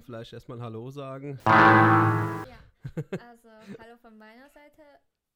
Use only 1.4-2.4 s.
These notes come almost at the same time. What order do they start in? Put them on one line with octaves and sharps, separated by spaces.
A2 D#3 A3 G#3 E3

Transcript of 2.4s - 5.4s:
Ja, also Hallo von meiner Seite